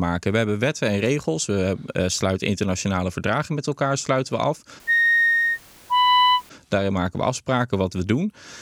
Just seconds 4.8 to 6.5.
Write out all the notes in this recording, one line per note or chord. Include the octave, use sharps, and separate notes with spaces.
A#6
B5